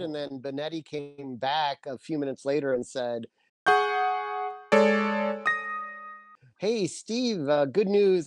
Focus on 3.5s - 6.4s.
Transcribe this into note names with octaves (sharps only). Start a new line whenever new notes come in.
G#4 F#5 C#6 G6
G#3 A4 C#5 D5
D#6 A#6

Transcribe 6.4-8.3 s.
Hey Steve, uh, good news.